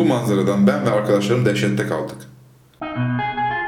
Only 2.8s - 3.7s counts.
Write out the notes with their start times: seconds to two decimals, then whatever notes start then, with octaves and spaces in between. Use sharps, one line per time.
2.81 D#4
2.96 B2
3.19 G#4
3.37 G#4
3.51 F4